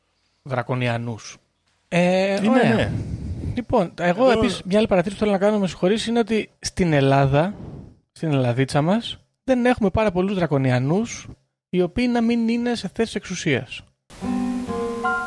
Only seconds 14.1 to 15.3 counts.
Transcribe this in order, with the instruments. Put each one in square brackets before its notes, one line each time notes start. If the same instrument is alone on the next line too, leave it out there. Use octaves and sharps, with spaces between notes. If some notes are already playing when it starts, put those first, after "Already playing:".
[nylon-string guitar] G3 B3 C4
G#3 A#3
[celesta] F#5 C6 F6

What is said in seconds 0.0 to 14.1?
δρακονιανούς. Ε, Είναι, ωραία. ναι. Λοιπόν, εγώ Εδώ- επίσης μια άλλη παρατήρηση που θέλω να κάνω με συγχωρείς είναι ότι στην Ελλάδα, στην Ελλαδίτσα μας, δεν έχουμε πάρα πολλούς δρακονιανούς οι οποίοι να μην είναι σε θέσεις εξουσίας.